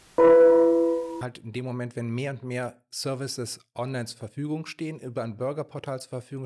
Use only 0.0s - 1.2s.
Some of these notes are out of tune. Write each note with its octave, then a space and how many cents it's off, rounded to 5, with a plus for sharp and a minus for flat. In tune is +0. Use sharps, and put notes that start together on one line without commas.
E4 +30 B4 +10 A#5 +45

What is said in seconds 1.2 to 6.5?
halt in dem Moment, wenn mehr und mehr Services online zur Verfügung stehen, über ein Bürgerportal zur Verfügung